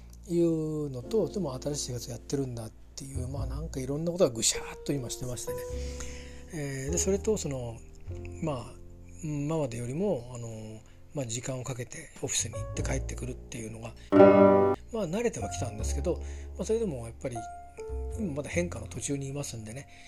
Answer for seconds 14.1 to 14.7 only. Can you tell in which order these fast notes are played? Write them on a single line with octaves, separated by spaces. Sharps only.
G2 B2 G3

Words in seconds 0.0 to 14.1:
いうのとでも新しい生活やってるんだっていうまあなんかいろんなことがぐしゃっと今してましてねえー、でそれとそのまあ今までよりもあの、まあ、時間をかけてオフィスに行って帰ってくるっていうのが、